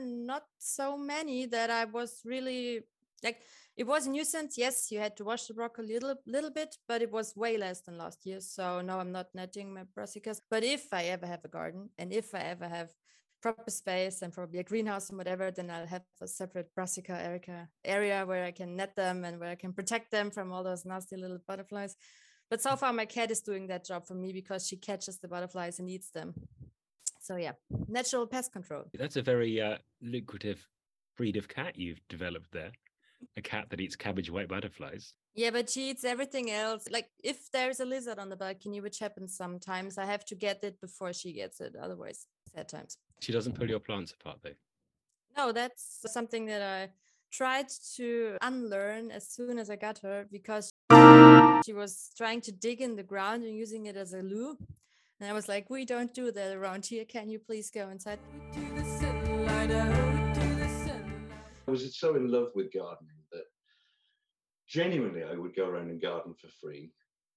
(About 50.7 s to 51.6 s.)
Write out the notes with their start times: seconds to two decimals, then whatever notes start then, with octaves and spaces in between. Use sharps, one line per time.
50.90 C3 A#3 D#4 E4 A5 A#5 D6 F6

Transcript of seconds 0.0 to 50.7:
not so many that I was really like. It was a nuisance. Yes, you had to wash the broccoli a little, little bit, but it was way less than last year. So no, I'm not netting my brassicas. But if I ever have a garden, and if I ever have proper space and probably a greenhouse and whatever, then I'll have a separate brassica erica area where I can net them and where I can protect them from all those nasty little butterflies. But so far, my cat is doing that job for me because she catches the butterflies and eats them. So yeah, natural pest control. That's a very uh, lucrative breed of cat you've developed there. A cat that eats cabbage white butterflies. Yeah, but she eats everything else. Like if there's a lizard on the balcony, which happens sometimes, I have to get it before she gets it. Otherwise, sad times. She doesn't pull your plants apart though. No, that's something that I tried to unlearn as soon as I got her because